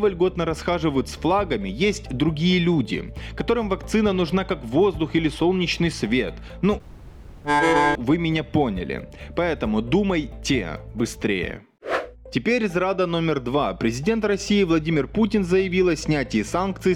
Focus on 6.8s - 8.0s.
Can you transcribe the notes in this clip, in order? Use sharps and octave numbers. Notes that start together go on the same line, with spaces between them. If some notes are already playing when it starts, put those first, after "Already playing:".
D3
E3
D3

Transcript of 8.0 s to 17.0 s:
вы меня поняли. Поэтому думайте быстрее. Теперь зрада номер два. Президент России Владимир Путин заявил о снятии санкций